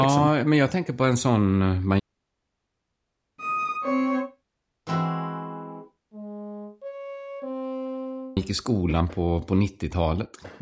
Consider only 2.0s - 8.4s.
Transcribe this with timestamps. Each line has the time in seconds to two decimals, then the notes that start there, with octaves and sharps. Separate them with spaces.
3.40 D#6
3.84 C4 C#5
4.87 E3 G#3 C4 E4 F#4
6.13 G#3
6.83 C#5
7.42 C4